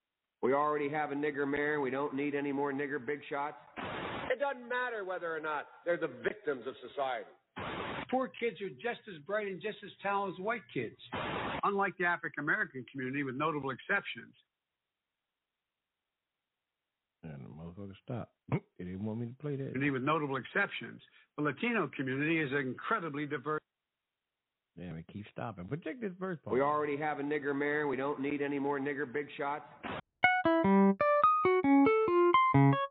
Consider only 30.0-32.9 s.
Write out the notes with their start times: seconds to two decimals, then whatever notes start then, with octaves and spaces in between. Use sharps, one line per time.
30.24 F#5
30.45 E4
30.64 G3
31.01 D5
31.24 D#6
31.45 F#4
31.64 C#4
31.86 A4
32.08 F4
32.34 C6
32.54 C#3
32.73 C#5